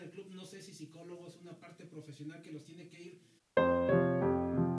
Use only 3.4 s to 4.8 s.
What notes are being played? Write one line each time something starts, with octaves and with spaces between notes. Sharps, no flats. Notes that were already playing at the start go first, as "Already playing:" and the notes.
F2 C5
C3 F3 C#5
F2 G4
C3 F3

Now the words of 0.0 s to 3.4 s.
el club, no sé si psicólogos, una parte profesional que los tiene que ir